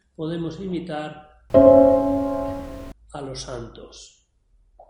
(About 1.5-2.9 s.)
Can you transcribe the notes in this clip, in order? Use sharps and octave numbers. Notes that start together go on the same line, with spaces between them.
C#4 C5 E5